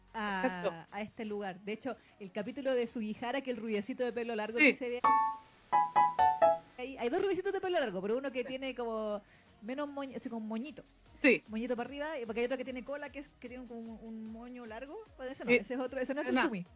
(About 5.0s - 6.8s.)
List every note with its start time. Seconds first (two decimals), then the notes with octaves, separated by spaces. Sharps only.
5.04 A5 C#6
5.73 G#5 B5
5.96 G#5 B5
6.19 F#5 A5
6.42 E5 G#5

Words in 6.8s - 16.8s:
ahí, hay dos rubiecitos de pelo largo, pero uno que tiene como menos moño, así como moñito. Sí. Moñito para arriba, porque hay otro que tiene cola, que es que tiene como un, moño largo. Pues ese no, ese es otro, ese no es el Kumi.